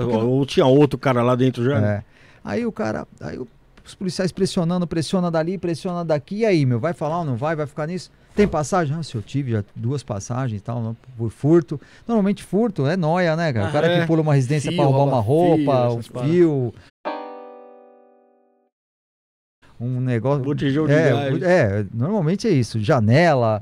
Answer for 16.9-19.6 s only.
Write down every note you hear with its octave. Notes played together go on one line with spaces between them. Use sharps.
B3 D4 D#4 G4 C#5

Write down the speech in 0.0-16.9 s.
porque Ou tinha outro cara lá dentro já? é. Aí o cara, aí o- os policiais pressionando, pressiona dali, pressiona daqui, e aí, meu, vai falar ou não vai, vai ficar nisso? Tem passagem? Ah, se eu tive já duas passagens e tal, por furto. Normalmente furto é noia, né, cara? O cara Ah, é. que pula uma residência pra roubar uma rouba fio, roupa, um paradas. fio,